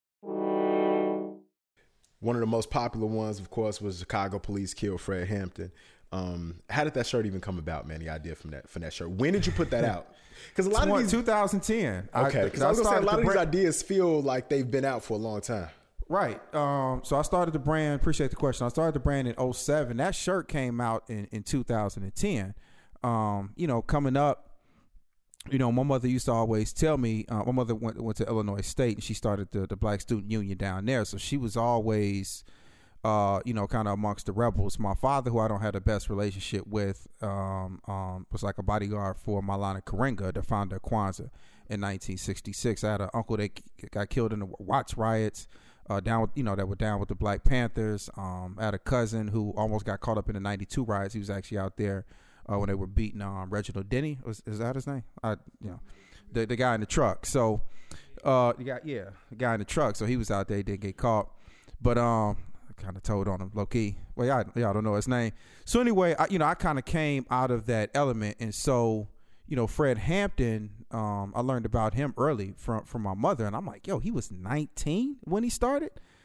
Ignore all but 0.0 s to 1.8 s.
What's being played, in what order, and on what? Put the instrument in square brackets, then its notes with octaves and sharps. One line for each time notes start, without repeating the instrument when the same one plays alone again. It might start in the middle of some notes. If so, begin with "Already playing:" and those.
[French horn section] E3 G3 D#4 F#4 A4